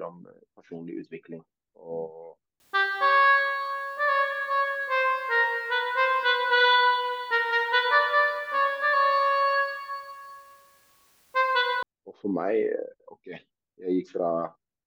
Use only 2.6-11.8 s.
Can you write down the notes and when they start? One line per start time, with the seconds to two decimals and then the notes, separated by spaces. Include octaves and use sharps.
2.74 G4
3.01 C#5
3.99 D5
4.09 C#5
4.49 C#5
4.90 C5
5.30 A#4
5.70 B4
5.97 C5
6.24 B4
6.51 B4
7.31 A#4
7.51 A#4
7.72 B4
7.92 D5
8.13 D5
8.53 C#5
8.83 D5
8.93 C#5
11.35 C5
11.55 B4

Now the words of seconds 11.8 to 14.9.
og for meg, eh, OK, jeg gikk fra